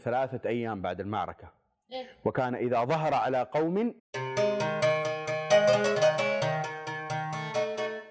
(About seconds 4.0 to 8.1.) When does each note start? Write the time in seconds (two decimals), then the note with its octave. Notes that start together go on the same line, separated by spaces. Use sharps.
4.14 C3
4.37 G#3
4.60 D#3
4.82 D#3
5.05 D#3
5.27 D#3
5.50 G#3 D#5 F#5
5.67 C5 D#5
5.73 G#3
5.84 C#5 E5
5.96 D#3
6.02 D#5 F#5
6.18 G#3 C#5 E5
6.42 D#3
6.64 D#3
6.87 D#3
7.10 D#3
7.33 A3
7.54 A3 D#4 F#4
7.77 A3 D#4 F#4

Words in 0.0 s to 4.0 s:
ثلاثة أيام بعد المعركة. وكان إذا ظهر على قوم